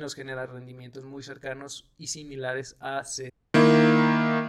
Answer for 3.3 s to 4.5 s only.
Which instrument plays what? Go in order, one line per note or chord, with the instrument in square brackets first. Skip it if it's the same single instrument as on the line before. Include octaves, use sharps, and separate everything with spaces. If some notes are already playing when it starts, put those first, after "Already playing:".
[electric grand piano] D#3 A#3 E4